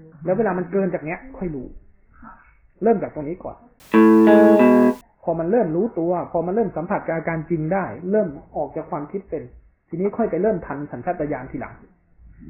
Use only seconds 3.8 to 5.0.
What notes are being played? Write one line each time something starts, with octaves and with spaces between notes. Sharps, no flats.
A2
G#3
B2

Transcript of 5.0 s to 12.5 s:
พอมันเริ่มรู้ตัว พอมันเริ่มสัมผัสกับอาการจริงได้ เริ่มออกจากความคิดเป็นทีนี้ค่อยไปเริ่มทันสัญชาตญาณทีหลัง